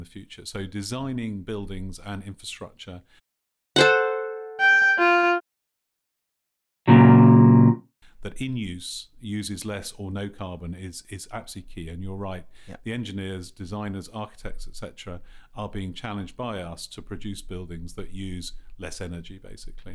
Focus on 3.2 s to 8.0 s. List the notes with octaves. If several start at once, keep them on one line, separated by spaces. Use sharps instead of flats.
A4 C5 F#5
G5
F4
A#2 C#3 F#3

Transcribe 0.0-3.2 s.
the future? So, designing buildings and infrastructure